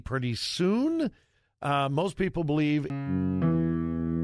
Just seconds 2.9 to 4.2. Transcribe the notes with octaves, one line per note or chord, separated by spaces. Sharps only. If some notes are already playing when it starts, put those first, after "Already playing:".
Already playing: C#3
F#2
E2 E3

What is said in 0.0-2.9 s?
pretty soon. Uh, most people believe